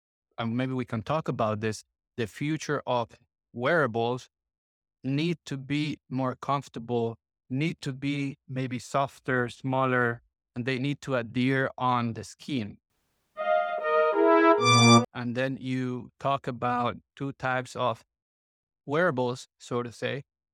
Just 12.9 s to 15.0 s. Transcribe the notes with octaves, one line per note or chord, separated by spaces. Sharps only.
D#5 F5
A#4 D#5
E4 G#4 A#4
A#2 B3 D6